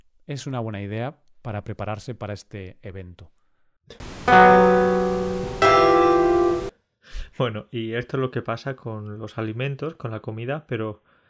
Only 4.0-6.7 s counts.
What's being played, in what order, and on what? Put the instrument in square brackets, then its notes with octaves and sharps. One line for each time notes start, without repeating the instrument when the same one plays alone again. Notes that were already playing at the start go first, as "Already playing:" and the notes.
[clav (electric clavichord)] F#3 B3 [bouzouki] G4
[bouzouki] E3 F4 G4 [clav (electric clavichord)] E5